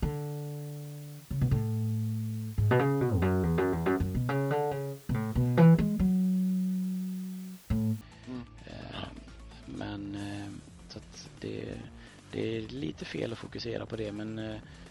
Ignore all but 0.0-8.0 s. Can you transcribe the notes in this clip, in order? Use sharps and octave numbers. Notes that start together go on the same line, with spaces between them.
D3
C#3
B2
A2
G#2
B2
C#3
B2
E2
F#2
E2
F#2
E2
F#2
F#2
B2
C#3
D3
C#3
B2
A2
B2
E3
G#3
F#3
A2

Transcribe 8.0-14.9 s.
Mm. Eh, men eh, så att det, det är lite fel att fokusera på det men eh,